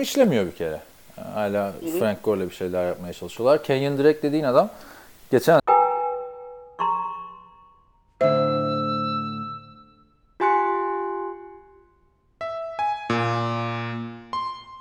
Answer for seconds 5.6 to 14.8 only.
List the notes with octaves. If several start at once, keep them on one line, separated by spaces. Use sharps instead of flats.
B4 G5 G#5 A#5 D#6
A#5 C6 C#6
A2 D3 C5 E5 E6
F4 G4 G#5 C6 F#6 C#7
E5
G#5
A#2
C6